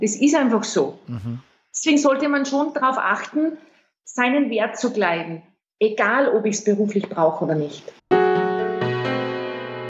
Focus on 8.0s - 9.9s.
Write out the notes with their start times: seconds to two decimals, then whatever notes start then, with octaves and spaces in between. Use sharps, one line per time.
8.11 F#3 F#4 G#4
8.35 F#3
8.58 A3
8.81 B2
9.05 C4